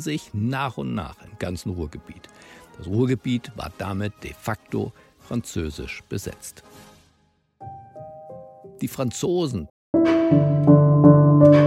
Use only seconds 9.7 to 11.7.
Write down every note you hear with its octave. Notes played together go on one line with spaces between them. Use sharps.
E4
D3
D3
D3
D4